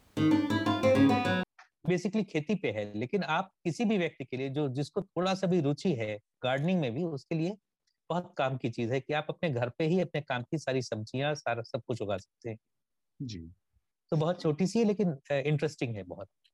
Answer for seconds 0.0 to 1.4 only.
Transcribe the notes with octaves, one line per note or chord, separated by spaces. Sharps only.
D#3
D4
E4
F4
C4
C#3
B3
F#3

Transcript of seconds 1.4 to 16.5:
बेसिकली खेती पे है लेकिन आप किसी भी व्यक्ति के लिए जो जिसको थोड़ा सा भी रुचि है गार्डनिंग में भी उसके लिए बहुत काम की चीज़ है कि आप अपने घर पे ही अपने काम की सारी सब्ज़ियाँ सारा सब कुछ उगा सकते हैं। जी। तो बहुत छोटी सी है लेकिन इंटरेस्टिंग है बहुत।